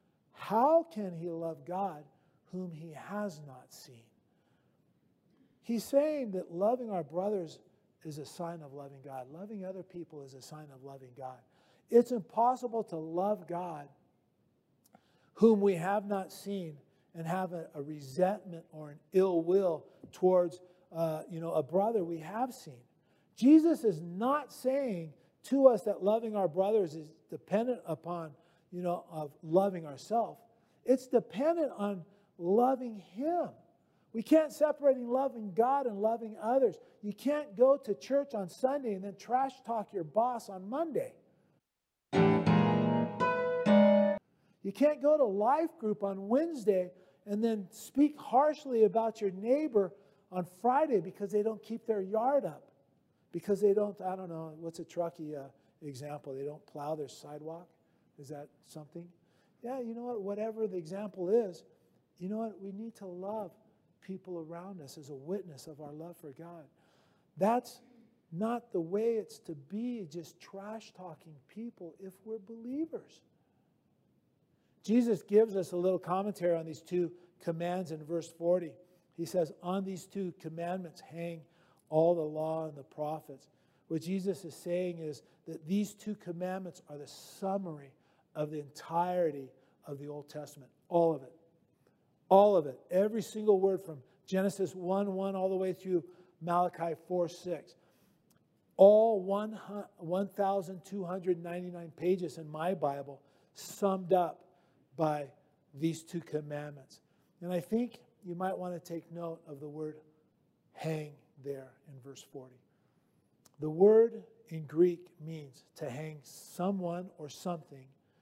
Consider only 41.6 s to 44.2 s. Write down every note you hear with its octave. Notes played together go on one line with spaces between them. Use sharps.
E2 A2 A#3 D4 G4 F#5
A#2 E3 G#3 A#3 D#4 G#4
B4 E5
G#3 D#4 D5 F#5